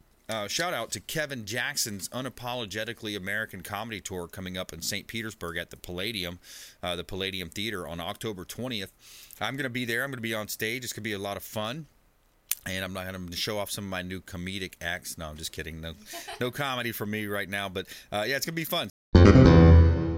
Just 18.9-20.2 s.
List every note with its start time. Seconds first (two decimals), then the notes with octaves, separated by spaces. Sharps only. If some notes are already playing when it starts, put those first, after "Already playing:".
19.15 F2
19.25 G2
19.35 C3
19.45 E2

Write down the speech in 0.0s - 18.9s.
uh, shout out to Kevin Jackson's Unapologetically American Comedy Tour coming up in St. Petersburg at the Palladium, uh, the Palladium Theater on October 20th. I'm going to be there. I'm going to be on stage. It's going to be a lot of fun and I'm not going to show off some of my new comedic acts. No, I'm just kidding. No, no comedy for me right now. But uh, yeah, it's going to be fun.